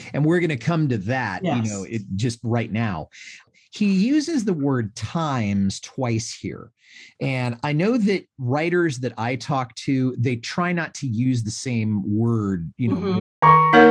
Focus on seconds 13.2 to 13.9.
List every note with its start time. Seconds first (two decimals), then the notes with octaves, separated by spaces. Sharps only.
13.42 D#3 A#5 C#6
13.73 A#3 D#4 A#4 C#5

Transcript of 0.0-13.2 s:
and we're going to come to that you know it just right now. He uses the word times twice here. And i know that writers that i talk to they try not to use the same word you know Mhm.